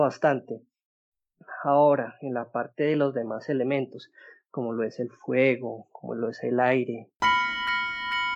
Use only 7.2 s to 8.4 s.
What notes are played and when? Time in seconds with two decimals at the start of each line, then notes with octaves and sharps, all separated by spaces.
7.22 B5 F6 A#6 C#7 F#7
7.67 F6 A#6 C#7 F#7
8.11 F6 A#6 C#7 F#7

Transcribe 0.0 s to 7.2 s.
bastante. Ahora, en la parte de los demás elementos, como lo es el fuego, como lo es el aire,